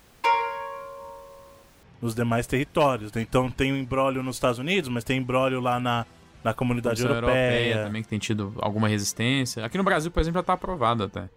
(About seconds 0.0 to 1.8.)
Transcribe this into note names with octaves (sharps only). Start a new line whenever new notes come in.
A#4 C#5 A#5 C6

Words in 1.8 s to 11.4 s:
nos demais territórios. né? Então tem um embrólio nos Estados Unidos, mas tem embrólio lá na, na comunidade Comissão europeia. também, que tem tido alguma resistência. Aqui no Brasil, por exemplo, já tá aprovado até.